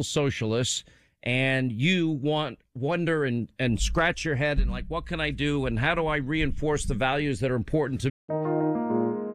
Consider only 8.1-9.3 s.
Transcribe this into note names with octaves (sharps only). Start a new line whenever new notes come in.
D#3 D#4
F4
D#4
A#3
A#2 G#3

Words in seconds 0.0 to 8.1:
socialists, and you want wonder and and scratch your head and like, what can I do, and how do I reinforce the values that are important to